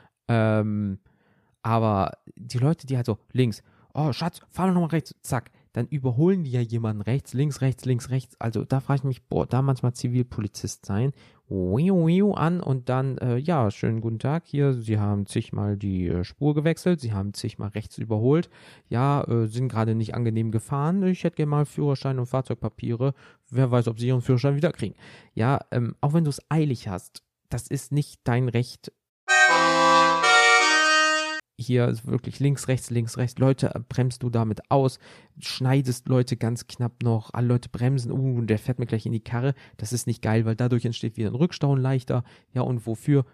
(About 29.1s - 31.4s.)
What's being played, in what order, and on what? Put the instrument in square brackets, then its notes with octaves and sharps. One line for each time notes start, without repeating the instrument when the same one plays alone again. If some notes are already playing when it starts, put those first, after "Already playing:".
[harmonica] F#4 D#5 G5
E3 C4
F#4 A#4 D5
D#4 D#5